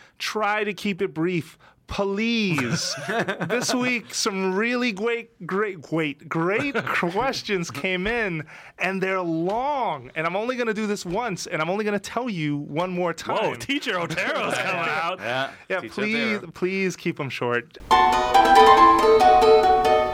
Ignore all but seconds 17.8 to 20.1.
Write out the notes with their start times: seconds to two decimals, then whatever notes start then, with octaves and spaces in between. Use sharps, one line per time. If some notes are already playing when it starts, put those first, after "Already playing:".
17.91 F#4 A5 C6
18.12 B4 D#5
18.34 E4 G5 B5
18.45 E5 G5
18.55 A4 G5 B5
18.59 D#5
18.66 A5 C6
18.77 E4 A5 C6
18.99 A4 D#5
19.20 F#4 D#5 F#5
19.42 A4 D#5
19.63 F#4
19.85 A4 D#5